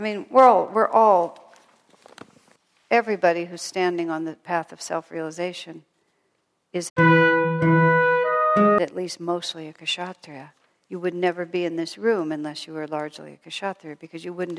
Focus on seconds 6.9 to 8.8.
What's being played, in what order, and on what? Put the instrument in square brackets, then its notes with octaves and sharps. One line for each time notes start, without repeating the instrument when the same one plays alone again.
[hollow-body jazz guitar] E3 [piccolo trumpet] B4
[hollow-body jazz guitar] E3 [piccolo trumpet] B4
[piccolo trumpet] D#5
[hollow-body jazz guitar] G#3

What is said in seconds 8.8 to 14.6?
at least mostly a kshatriya. You would never be in this room unless you were largely a kshatriya because you wouldn't